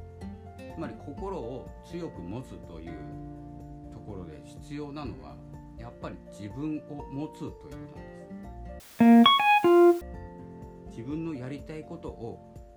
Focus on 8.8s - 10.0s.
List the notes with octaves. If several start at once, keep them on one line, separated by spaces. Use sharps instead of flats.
A#3
C#6
G#5
F4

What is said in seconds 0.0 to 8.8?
つまり心を強く持つというところで必要なのはやっぱり自分を持つということなんで